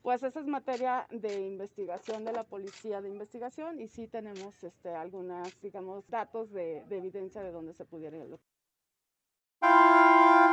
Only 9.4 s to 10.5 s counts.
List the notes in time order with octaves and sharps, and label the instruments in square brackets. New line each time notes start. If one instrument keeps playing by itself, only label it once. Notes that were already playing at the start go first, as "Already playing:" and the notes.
[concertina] E4 F4 F5 G5